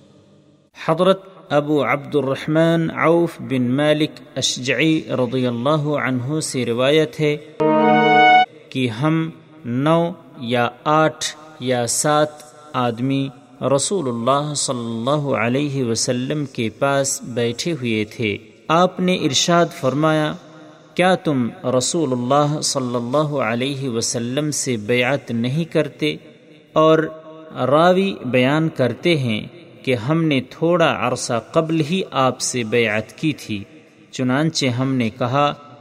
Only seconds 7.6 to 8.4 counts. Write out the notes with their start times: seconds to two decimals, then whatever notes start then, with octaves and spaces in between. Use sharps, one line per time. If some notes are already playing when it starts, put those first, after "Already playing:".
Already playing: D#3 A3 D#4
7.81 F#5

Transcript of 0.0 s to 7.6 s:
حضرت ابو عبد الرحمن عوف بن مالک اشجعی رضی اللہ عنہ سے روایت ہے